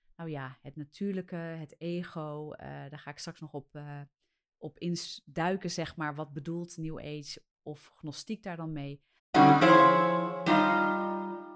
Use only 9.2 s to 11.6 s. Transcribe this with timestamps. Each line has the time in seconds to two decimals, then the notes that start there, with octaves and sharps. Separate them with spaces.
9.34 B2 D3 G3 C#4 D#4 F#4
9.61 F3 E4 G#4 C5 C#5
10.46 G3 D#4 F4 D#5